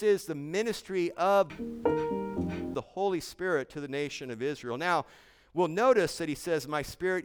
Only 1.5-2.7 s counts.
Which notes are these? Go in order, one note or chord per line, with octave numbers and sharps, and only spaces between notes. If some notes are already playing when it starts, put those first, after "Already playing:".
Already playing: D#3 G3
A#3
D#3 A#4
G3
F2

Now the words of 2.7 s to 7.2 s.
the Holy Spirit to the nation of Israel. Now, we'll notice that he says, My spirit